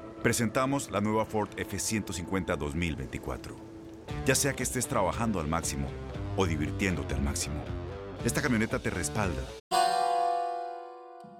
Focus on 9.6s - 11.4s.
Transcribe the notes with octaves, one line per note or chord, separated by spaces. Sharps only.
F4 F#4 B4 D5 G5 G#5